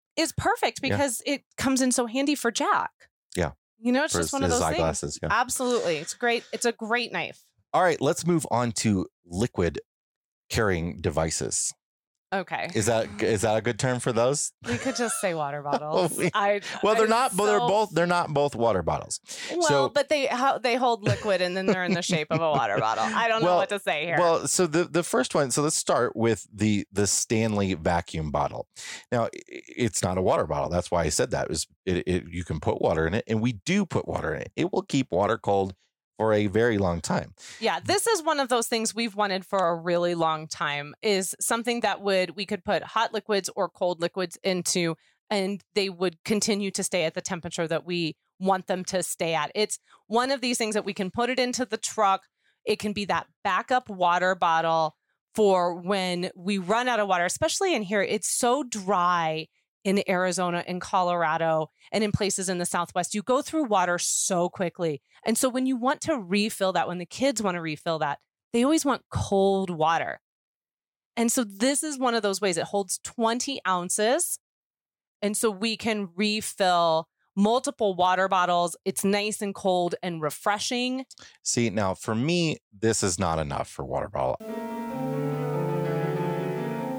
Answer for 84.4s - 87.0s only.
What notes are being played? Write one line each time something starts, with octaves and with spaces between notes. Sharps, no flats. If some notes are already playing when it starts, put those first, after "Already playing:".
Already playing: A3
A#3
A#3
D3 C4
C#4
B3
F3
F3
E3
F#3
F3
F#3
A#3
C4